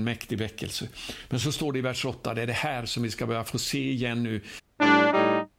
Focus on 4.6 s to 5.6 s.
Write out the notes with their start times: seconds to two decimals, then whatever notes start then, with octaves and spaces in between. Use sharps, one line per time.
4.81 A2 G3 D4
5.12 A2 G3 D#4